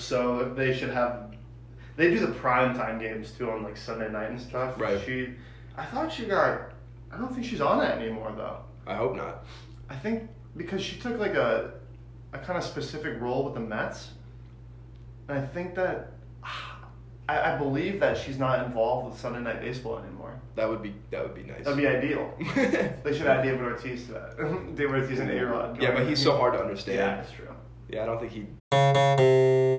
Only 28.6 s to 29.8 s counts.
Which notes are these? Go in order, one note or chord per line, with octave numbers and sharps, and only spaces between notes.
C#3
C#3
C3